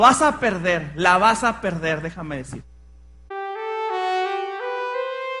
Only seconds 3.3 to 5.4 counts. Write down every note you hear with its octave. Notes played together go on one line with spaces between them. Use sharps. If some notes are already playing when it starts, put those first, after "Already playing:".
Already playing: G4
A4
F#4
G4
B4
C5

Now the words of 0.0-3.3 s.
vas a perder, la vas a perder, déjame decir.